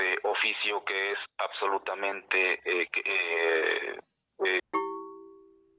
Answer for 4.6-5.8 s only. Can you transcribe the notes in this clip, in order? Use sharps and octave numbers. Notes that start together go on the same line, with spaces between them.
E4 G4 C#6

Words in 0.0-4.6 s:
de oficio que es absolutamente eh,